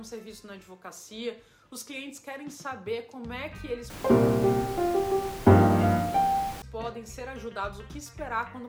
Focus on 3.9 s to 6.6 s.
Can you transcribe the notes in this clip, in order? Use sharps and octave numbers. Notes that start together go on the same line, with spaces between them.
C5
C2 A#2 G3 A#4
G4
F4
G4
G4
G2 F3 A#3 D#4 G4
F5
G5